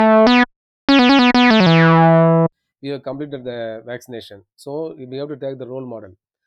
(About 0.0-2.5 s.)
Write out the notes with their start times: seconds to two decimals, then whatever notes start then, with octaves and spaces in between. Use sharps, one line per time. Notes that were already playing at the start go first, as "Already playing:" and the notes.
Already playing: A3
0.27 B3
0.89 C#4
0.99 B3
1.09 C#4
1.19 B3
1.34 B3
1.50 A3
1.60 F#3
1.66 E3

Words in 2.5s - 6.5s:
we have completed the vaccination. So we have to take the role model.